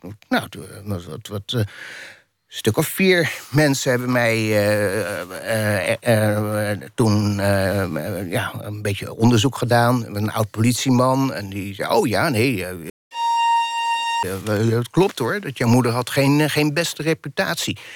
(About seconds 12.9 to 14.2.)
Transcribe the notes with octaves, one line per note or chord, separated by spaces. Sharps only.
A#5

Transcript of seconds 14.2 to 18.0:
het klopt hoor. Dat jouw moeder had geen, geen beste reputatie.